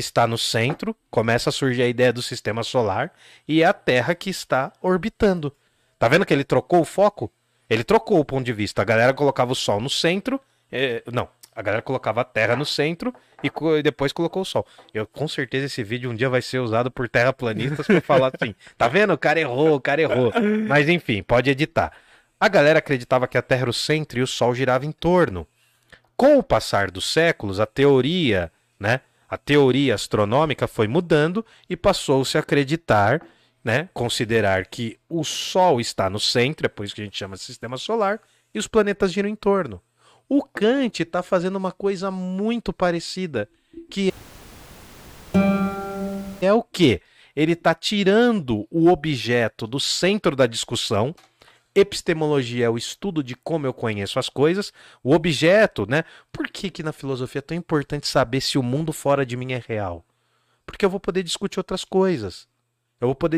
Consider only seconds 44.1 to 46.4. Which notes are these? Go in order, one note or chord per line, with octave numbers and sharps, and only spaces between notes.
G3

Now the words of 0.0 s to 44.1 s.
está no centro, começa a surgir a ideia do sistema solar, e é a Terra que está orbitando. Tá vendo que ele trocou o foco? Ele trocou o ponto de vista. A galera colocava o Sol no centro. eh, não, a galera colocava a Terra no centro e, co- depois colocou o Sol. Eu com certeza esse vídeo um dia vai ser usado por terraplanistas para falar assim: tá vendo? O cara errou, o cara errou. Mas enfim, pode editar. A galera acreditava que a Terra era o centro e o Sol girava em torno. Com o passar dos séculos, a teoria, né, a teoria astronômica foi mudando e passou-se a acreditar, né, considerar que o Sol está no centro, é por isso que a gente chama de sistema solar, e os planetas giram em torno. O Kant está fazendo uma coisa muito parecida, que